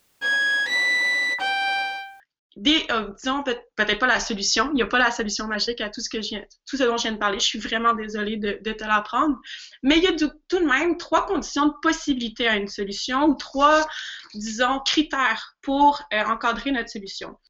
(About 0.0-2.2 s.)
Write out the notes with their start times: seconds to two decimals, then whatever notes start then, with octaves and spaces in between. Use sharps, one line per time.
0.22 G#6
0.68 B6
1.41 G5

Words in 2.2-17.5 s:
des, euh, disons peut-être pas la solution, il n'y a pas la solution magique à tout ce que je viens, tout ce dont je viens de parler. Je suis vraiment désolée de, de te l'apprendre, mais il y a tout de même trois conditions de possibilité à une solution ou trois, disons, critères pour euh, encadrer notre solution.